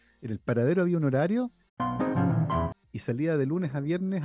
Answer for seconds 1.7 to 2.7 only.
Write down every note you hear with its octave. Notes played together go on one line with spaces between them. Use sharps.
B1 B3 F5 C6
B3 C4 D#4 G#4 C5
G#2 C3 F3 B3 C#4
A#2 D#3 E3
E2 E3 F#3 E5 B5 C6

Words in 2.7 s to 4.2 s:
y salía de lunes a viernes.